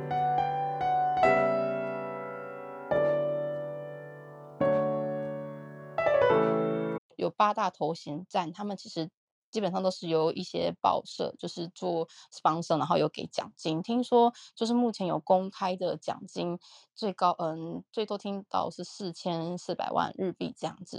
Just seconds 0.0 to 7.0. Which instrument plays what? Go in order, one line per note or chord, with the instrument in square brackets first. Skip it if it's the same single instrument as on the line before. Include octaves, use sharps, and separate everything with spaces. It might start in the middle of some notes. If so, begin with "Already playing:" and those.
Already playing: [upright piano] D3 F#3 B3 D4 G4
[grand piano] F#5
G5
F#5
F#5
[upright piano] C#3 G3 B3 [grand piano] E5
[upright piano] D3 F#3 B3 E4 A4 [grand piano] D5
[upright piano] D3 F#3 A3 D4 F#4 [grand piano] C#5
[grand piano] E5
D5
C#5
B4
[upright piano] C#3 E3 A3 C#4 G4 [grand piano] A4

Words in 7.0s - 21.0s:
有八大头衔战，他们其实。基本上都是由一些报社就是做 sponsor，然后有给奖金。听说就是目前有公开的奖金，最高嗯最多听到是四千四百万日币这样子。